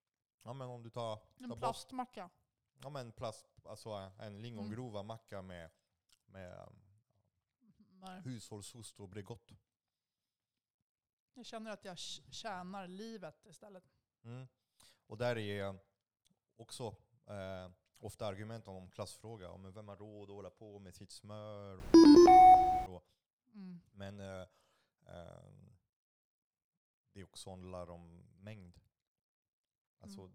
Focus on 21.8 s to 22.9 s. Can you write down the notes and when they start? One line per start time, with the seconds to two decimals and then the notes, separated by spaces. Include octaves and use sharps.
21.94 E4
22.05 D4
22.16 F4
22.27 F#5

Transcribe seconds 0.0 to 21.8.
Ja men om du tar, en tar bort plastmacka? Ja, men plast, alltså en lingongrova macka med, med Nej. hushållsost och Bregott. Jag känner att jag tj- tjänar livet istället. Mm. Och där är också eh, ofta argument om klassfråga. Om vem har råd att hålla på med sitt smör.